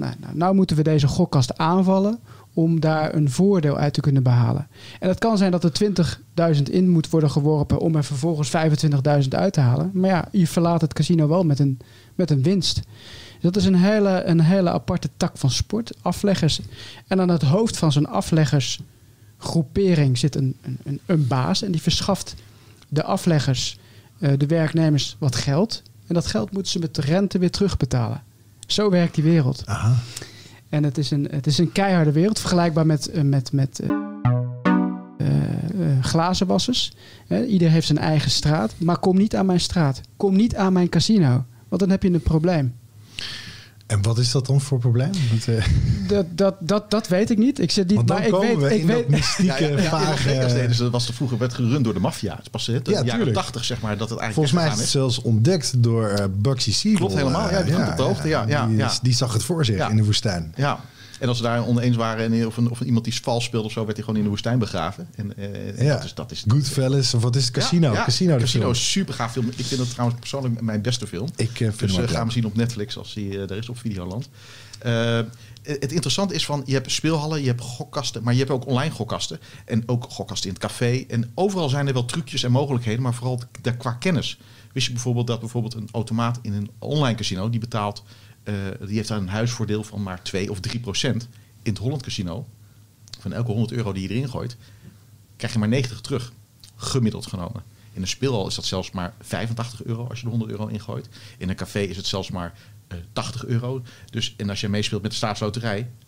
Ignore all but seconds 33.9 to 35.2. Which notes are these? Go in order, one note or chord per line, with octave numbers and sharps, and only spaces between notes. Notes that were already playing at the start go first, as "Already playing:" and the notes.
Already playing: G#3 D4
B2
F#3 B3 D4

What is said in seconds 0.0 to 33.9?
Nou, nou, nou moeten we deze gokkast aanvallen om daar een voordeel uit te kunnen behalen. En het kan zijn dat er 20.000 in moet worden geworpen om er vervolgens 25.000 uit te halen. Maar ja, je verlaat het casino wel met een, met een winst. Dat is een hele, een hele aparte tak van sport, afleggers. En aan het hoofd van zo'n afleggersgroepering zit een, een, een, baas. En die verschaft de afleggers, eh, de werknemers, wat geld. En dat geld moeten ze met rente weer terugbetalen. Zo werkt die wereld. Aha. En het is een, het is een keiharde wereld, vergelijkbaar met, eh, met, met eh,